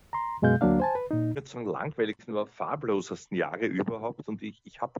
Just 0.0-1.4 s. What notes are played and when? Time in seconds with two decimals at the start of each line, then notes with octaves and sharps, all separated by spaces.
0.13 A#5 C6
0.42 F#2 B2 G#3 F5 G6
0.61 D2 F#3 A#3 D4 F5
0.80 C5 G#5 A5
0.95 B4
1.11 A#2 D#4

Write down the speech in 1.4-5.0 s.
nicht sagen langweiligsten, aber farblosesten Jahre überhaupt. Und ich, ich habe